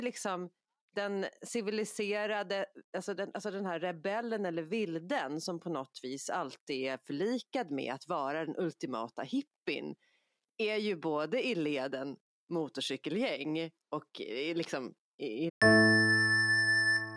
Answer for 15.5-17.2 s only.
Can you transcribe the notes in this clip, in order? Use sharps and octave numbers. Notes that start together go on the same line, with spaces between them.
A2 A3 E4 A6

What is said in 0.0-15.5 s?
liksom den civiliserade, alltså den, alltså den här rebellen eller vilden som på något vis alltid är förlikad med att vara den ultimata hippien är ju både i leden motorcykelgäng och liksom i